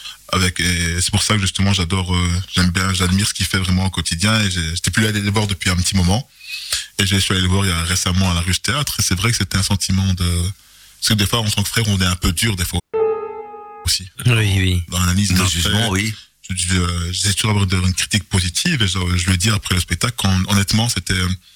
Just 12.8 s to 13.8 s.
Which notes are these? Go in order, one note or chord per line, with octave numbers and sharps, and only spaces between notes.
A4
G#4